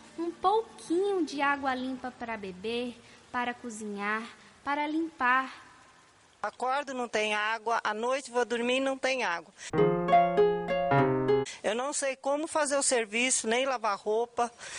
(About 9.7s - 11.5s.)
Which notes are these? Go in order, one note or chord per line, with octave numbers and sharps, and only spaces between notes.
D#3
F3 G#4
C#5 F5
G#4
C#5 F5
C#3
C3 D#4
G#4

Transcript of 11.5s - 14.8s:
Eu não sei como fazer o serviço, nem lavar roupa.